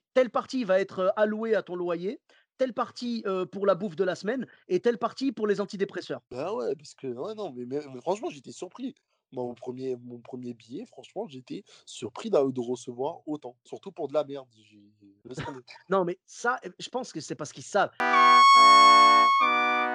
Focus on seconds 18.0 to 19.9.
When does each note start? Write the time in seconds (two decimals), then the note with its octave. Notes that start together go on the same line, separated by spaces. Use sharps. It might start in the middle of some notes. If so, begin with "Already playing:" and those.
Already playing: B3 E4 G4
18.12 C#6
18.54 A#3 D4 F#4
19.40 B3 D#4 F#4 D6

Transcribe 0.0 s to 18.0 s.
telle partie va être allouée à ton loyer, telle partie pour la bouffe de la semaine et telle partie pour les antidépresseurs. Bah ouais, parce que ouais, non, mais, franchement, j'étais surpris. Mon premier, mon premier billet, franchement, j'étais surpris de recevoir autant, surtout pour de la merde. non, mais ça, eh, je pense que c'est parce qu'ils savent.